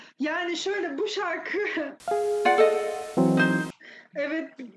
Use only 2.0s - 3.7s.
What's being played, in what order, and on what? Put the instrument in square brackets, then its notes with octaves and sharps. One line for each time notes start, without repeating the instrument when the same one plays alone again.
[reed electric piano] G#4 F5
[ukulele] F4 D5 F#5
A4 D#5
[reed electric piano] E3 F#3 C4
[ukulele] D#4 C5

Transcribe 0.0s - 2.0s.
Yani şöyle bu şarkı